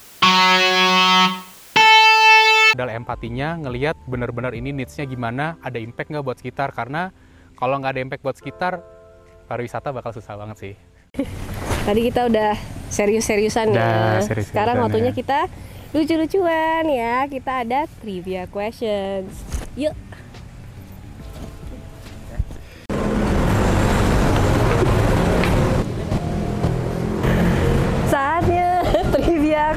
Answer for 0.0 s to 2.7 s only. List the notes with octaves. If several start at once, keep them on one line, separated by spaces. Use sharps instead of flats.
F#3
A4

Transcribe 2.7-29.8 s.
adalah empatinya ngelihat benar-benar ini needs-nya gimana ada impact nggak buat sekitar karena kalau nggak ada impact buat sekitar pariwisata bakal susah banget sih Tadi kita udah serius-seriusan ya. serius-seriusan Sekarang ya. waktunya kita lucu-lucuan ya. Kita ada trivia questions. Yuk. Saatnya trivia